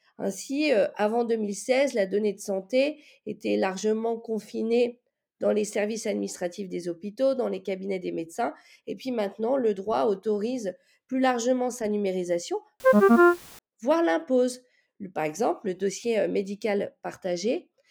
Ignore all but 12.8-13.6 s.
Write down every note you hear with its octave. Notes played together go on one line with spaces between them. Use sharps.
C5
G#3
G4
A#3
F4